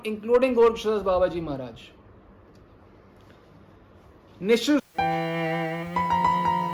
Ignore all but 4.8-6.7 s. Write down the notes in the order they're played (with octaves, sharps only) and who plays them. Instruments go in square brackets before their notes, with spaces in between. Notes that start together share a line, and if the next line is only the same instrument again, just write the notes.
[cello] E3 [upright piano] G5
[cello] F3
[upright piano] B5
A#5
B5
A#5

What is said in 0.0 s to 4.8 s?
इंक्लूडिंग गोरक्षदास बाबा जी महाराज। निश्चित